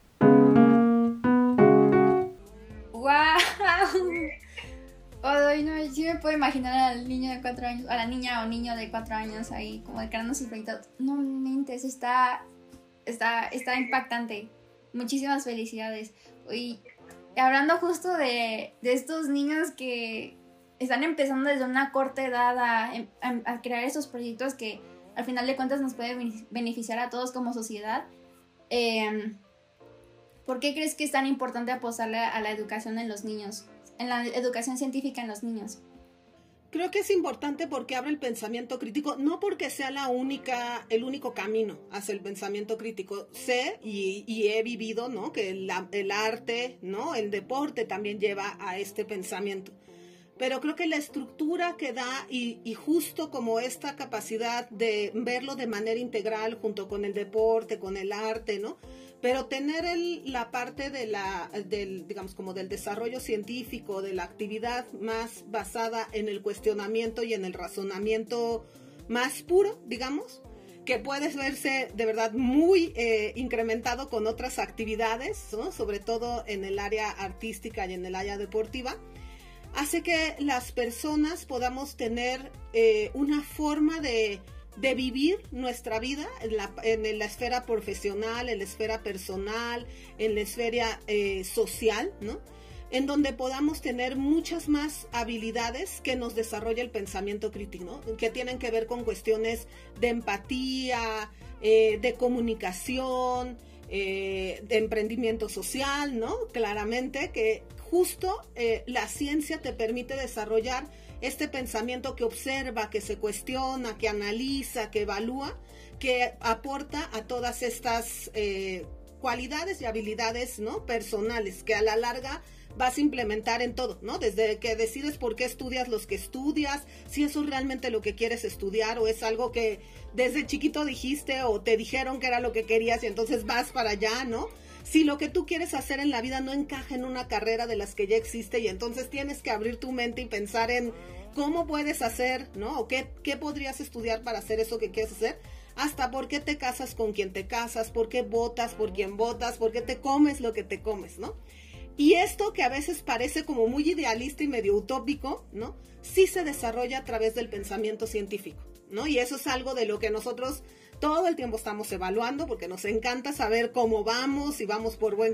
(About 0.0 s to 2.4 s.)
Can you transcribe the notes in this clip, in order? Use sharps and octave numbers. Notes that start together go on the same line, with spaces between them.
C#3 G#3 B3
A#3
B3
C#3 G#3 F#4
F#4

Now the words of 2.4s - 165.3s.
¡Wow! Ay, no, sí me puedo imaginar al niño de cuatro años, a la niña o niño de cuatro años ahí, como declarando sus proyectos. No mentes, está, está, está impactante. Muchísimas felicidades. Y hablando justo de, de estos niños que están empezando desde una corta edad a, a crear esos proyectos que al final de cuentas nos puede beneficiar a todos como sociedad. Em, ¿Por qué crees que es tan importante apostarle a la educación en los niños, en la educación científica en los niños? Creo que es importante porque abre el pensamiento crítico, no porque sea la única, el único camino hacia el pensamiento crítico. Sé y, he vivido, ¿no? Que el, el arte, ¿no? El deporte también lleva a este pensamiento pero creo que la estructura que da y, justo como esta capacidad de verlo de manera integral junto con el deporte, con el arte, ¿no? Pero tener el, la parte de la, del, digamos, como del desarrollo científico, de la actividad más basada en el cuestionamiento y en el razonamiento más puro, digamos, que puede verse de verdad muy eh, incrementado con otras actividades, ¿no? sobre todo en el área artística y en el área deportiva hace que las personas podamos tener eh, una forma de, vivir nuestra vida en la, esfera profesional, en la esfera personal, en la esfera eh, social, ¿no? En donde podamos tener muchas más habilidades que nos desarrolla el pensamiento crítico, que tienen que ver con cuestiones de empatía, eh, de comunicación, de emprendimiento social, ¿no? Claramente que justo eh, la ciencia te permite desarrollar este pensamiento que observa, que se cuestiona, que analiza, que evalúa, que aporta a todas estas eh, cualidades y habilidades ¿no? personales que a la larga vas a implementar en todo, ¿no? Desde que decides por qué estudias los que estudias, si eso es realmente lo que quieres estudiar o es algo que desde chiquito dijiste o te dijeron que era lo que querías y entonces vas para allá, ¿no? Si lo que tú quieres hacer en la vida no encaja en una carrera de las que ya existe y entonces tienes que abrir tu mente y pensar en cómo puedes hacer, ¿no? O qué, qué podrías estudiar para hacer eso que quieres hacer hasta por qué te casas con quien te casas, por qué votas por quien votas, por qué te comes lo que te comes, ¿no? Y esto que a veces parece como muy idealista y medio utópico, ¿no? Sí se desarrolla a través del pensamiento científico, ¿no? Y eso es algo de lo que nosotros todo el tiempo estamos evaluando porque nos encanta saber cómo vamos, si vamos por buen